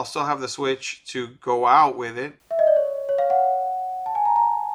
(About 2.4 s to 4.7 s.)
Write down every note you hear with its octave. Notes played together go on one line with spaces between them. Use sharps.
E5
D#5
D5
C#5
C#5
F5
F#5
A5
G#5
A#5
A#5